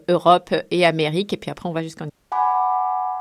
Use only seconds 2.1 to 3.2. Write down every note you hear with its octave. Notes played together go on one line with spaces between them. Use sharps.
F#5 G#5 B5 D6